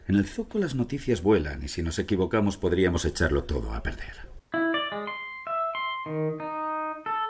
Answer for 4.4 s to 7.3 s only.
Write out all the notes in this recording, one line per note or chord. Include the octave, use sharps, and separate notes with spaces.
E4
D5
G#3
C6
E5
C6
D#3
D#4
A4